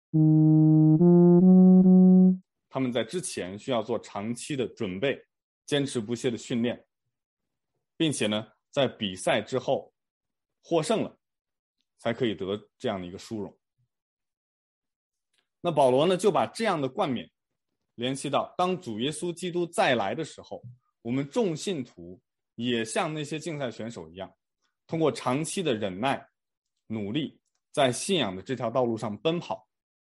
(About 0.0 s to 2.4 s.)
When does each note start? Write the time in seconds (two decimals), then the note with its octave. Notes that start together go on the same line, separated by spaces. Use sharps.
0.14 D#3
1.00 F3
1.41 F#3
1.84 F#3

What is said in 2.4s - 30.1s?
他们在之前需要做长期的准备，坚持不懈的训练，并且呢，在比赛之后获胜了，才可以得这样的一个殊荣。那保罗呢，就把这样的冠冕联系到当主耶稣基督再来的时候，我们众信徒也像那些竞赛选手一样，通过长期的忍耐、努力，在信仰的这条道路上奔跑。